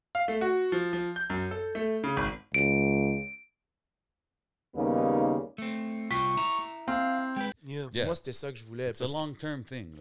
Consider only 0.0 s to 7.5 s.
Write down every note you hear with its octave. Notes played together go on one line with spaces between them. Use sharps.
F5
A3
F#4
F3
F3
G6
F#2
A4
A3
C#3
G#1
C#2 D7
D#2 C#3 G3 A#3 B3 D#4
A3 C4
C2 F4 G5 C#6 B6
E4 E5 A#5
C4 F5
G#3 B4 G5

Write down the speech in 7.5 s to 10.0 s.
Yeah. Yeah. Moi, c'était ça que je voulais. C'est un long-term thing.